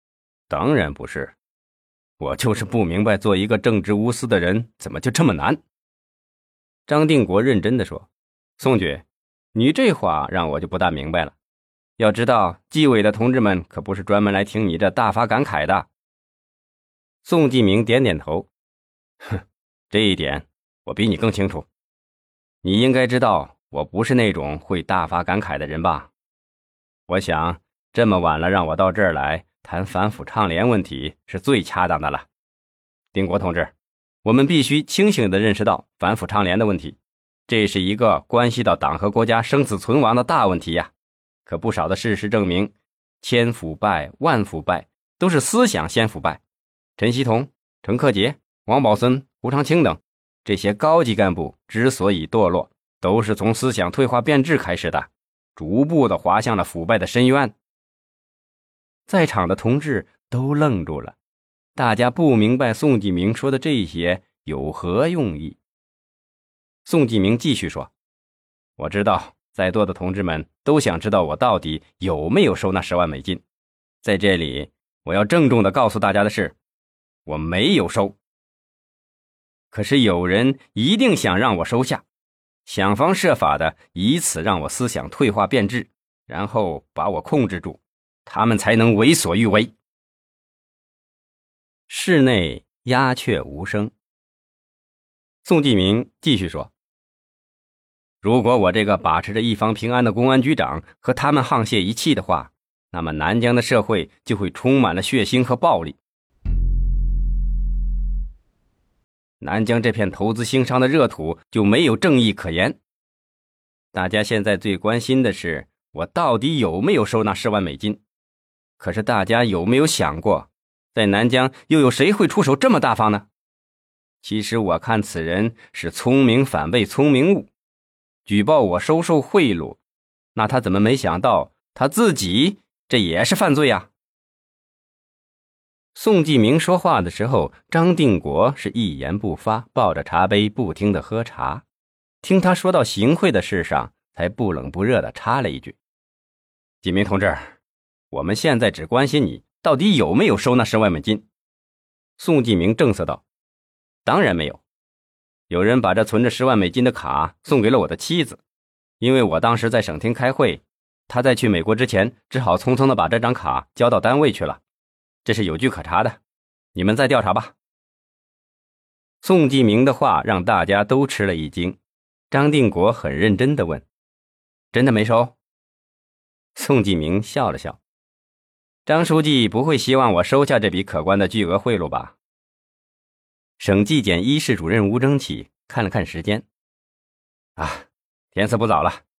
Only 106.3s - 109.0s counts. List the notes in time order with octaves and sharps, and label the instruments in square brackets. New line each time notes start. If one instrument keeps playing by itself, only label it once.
[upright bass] F1 B1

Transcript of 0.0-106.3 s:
：“当然不是，我就是不明白，做一个正直无私的人，怎么就这么难？”张定国认真地说：“宋局，你这话让我就不大明白了。”要知道，纪委的同志们可不是专门来听你这大发感慨的。宋继明点点头，哼，这一点我比你更清楚。你应该知道，我不是那种会大发感慨的人吧？我想这么晚了，让我到这儿来谈反腐倡廉问题是最恰当的了。丁国同志，我们必须清醒地认识到反腐倡廉的问题，这是一个关系到党和国家生死存亡的大问题呀。可不少的事实证明，千腐败万腐败都是思想先腐败。陈锡同、陈克杰、王宝森、胡长清等这些高级干部之所以堕落，都是从思想退化变质开始的，逐步的滑向了腐败的深渊。在场的同志都愣住了。大家不明白宋继明说的这些有何用意。宋继明继续说：“我知道在座的同志们都想知道我到底有没有收那十万美金。在这里，我要郑重的告诉大家的是，我没有收。可是有人一定想让我收下，想方设法的以此让我思想退化变质，然后把我控制住，他们才能为所欲为。”室内鸦雀无声。宋继明继续说：“如果我这个把持着一方平安的公安局长和他们沆瀣一气的话，那么南疆的社会就会充满了血腥和暴力，